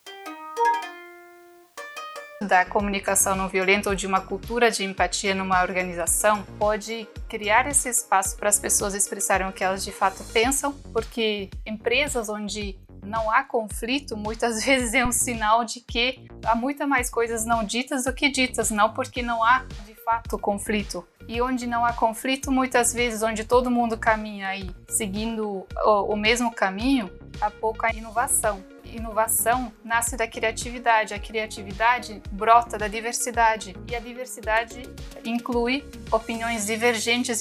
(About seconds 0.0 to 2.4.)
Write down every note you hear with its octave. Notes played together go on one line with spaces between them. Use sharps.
G4
D#4
A#4
G#4
G4
F4
D5
D#5
D5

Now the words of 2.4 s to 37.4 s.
da comunicação não violenta ou de uma cultura de empatia numa organização pode criar esse espaço para as pessoas expressarem o que elas de fato pensam, porque empresas onde não há conflito muitas vezes é um sinal de que há muitas mais coisas não ditas do que ditas, não porque não há de fato conflito. E onde não há conflito, muitas vezes, onde todo mundo caminha aí seguindo o, o mesmo caminho, há pouca inovação inovação nasce da criatividade. A criatividade brota da diversidade e a diversidade inclui opiniões divergentes